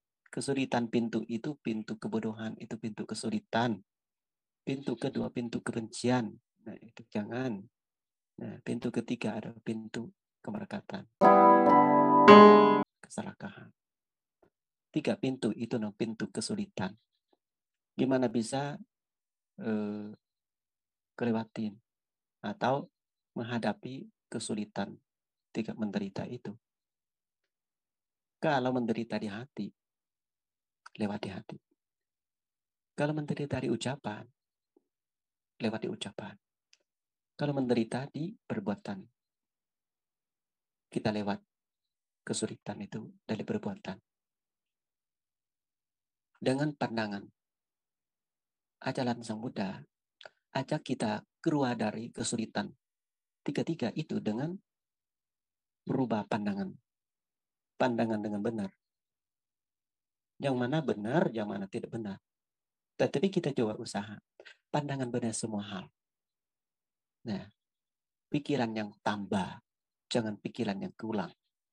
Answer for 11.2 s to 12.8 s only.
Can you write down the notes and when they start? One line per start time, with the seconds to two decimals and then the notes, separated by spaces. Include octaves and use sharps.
11.21 G3 B3 E4
11.66 D3 B5
12.28 G#3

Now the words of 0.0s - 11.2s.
Kesulitan pintu itu pintu kebodohan, itu pintu kesulitan. Pintu kedua pintu kebencian. Nah, itu jangan. Nah, pintu ketiga ada pintu kemerkatan,